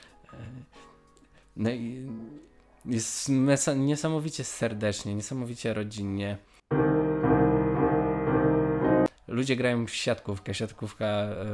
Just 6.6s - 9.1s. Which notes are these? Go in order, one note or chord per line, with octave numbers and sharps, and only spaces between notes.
C2 C3 D#3
C2 C3 D#3
C2 C3 D#3
C2 C3 D#3
C2 C3 F#3 C4 D#4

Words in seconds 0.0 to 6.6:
Y, no i jest niesamowicie serdecznie, niesamowicie rodzinnie.